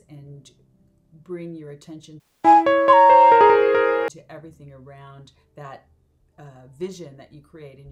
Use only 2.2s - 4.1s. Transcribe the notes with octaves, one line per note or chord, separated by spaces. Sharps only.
E4 G#5
C#5
C#5 C6
A#5
C5
A#4
G#4
A#4
A#4